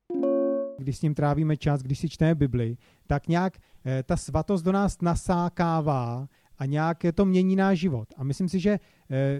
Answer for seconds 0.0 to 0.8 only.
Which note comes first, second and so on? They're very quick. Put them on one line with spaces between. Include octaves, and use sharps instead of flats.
F4 C#4 A#3 C#5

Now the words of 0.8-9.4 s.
když s ním trávíme čas, když si čteme Bibli, tak nějak eh, ta svatost do nás nasákává a nějak to mění náš život. A myslím si, že